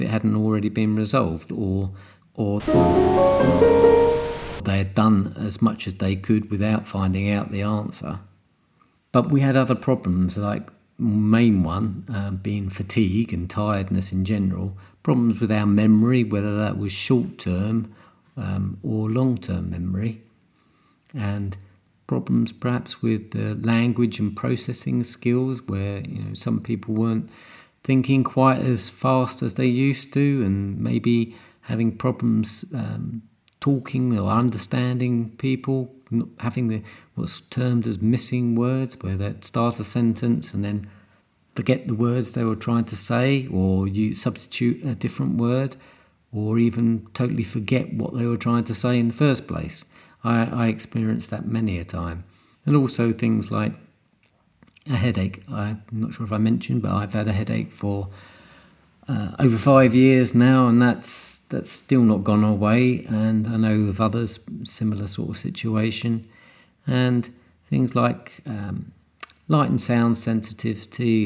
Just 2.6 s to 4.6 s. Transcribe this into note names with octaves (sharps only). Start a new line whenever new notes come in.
D#4
F2 C#3 G#3 F4
F4
F#4
C#5
F2 C#3 G#3 C5
A#4
A#4